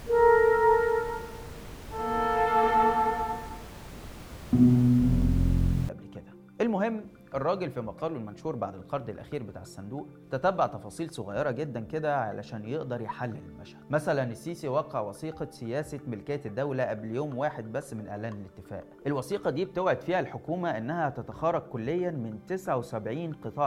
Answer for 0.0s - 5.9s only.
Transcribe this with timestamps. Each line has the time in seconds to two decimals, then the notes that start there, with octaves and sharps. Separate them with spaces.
0.08 A4 A#4
1.96 A#3 A4
4.53 B2 B3
4.99 F1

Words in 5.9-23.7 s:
قبل كده. المهم الراجل في مقاله المنشور بعد القرض الأخير بتاع الصندوق تتبع تفاصيل صغيرة جدا كده علشان يقدر يحلل المشهد. مثلا السيسي وقع وثيقة سياسة ملكية الدولة قبل يوم واحد بس من إعلان الاتفاق. الوثيقة دي بتوعد فيها الحكومة إنها تتخارج كليا من 79 قطاع